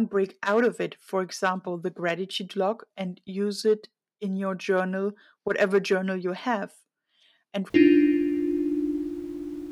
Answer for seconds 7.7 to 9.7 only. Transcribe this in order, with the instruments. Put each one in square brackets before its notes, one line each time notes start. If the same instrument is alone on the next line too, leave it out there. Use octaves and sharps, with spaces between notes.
[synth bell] D4 D#4 F4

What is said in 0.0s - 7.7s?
brick out of it, for example, the gratitude log, and use it in your journal, whatever journal you have, and